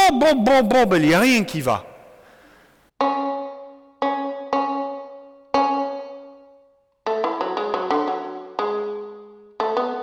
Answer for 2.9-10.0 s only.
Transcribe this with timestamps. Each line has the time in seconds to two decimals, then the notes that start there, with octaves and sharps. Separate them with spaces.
3.01 C#4
4.02 C#4
4.53 C#4
5.54 C#4
7.06 A3
7.24 E3
7.41 F#3
7.57 G#3
7.74 F#3
7.90 D3
8.08 F#3
8.59 G#3
9.60 A3
9.77 B3